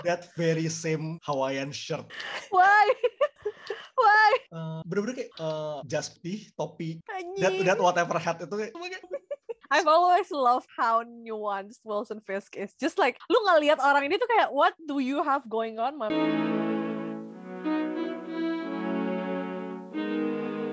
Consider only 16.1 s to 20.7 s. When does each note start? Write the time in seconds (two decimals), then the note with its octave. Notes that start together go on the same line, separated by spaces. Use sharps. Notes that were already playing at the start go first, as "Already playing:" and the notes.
Already playing: E3 A3 C#4 D#4
17.31 F#3 B3
17.63 D#4
17.96 E4
18.29 E4
18.61 F#3 A3 C#4
19.92 D#3 G#3 B3 D#4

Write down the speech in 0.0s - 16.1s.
That very same Hawaiian shirt. Why? Why? Eh, Bener-bener kayak eh, jas putih, topi, Anjing. that, that whatever hat itu kayak I've always loved how nuanced Wilson Fisk is. Just like lu ngelihat orang ini tuh kayak what do you have going on, my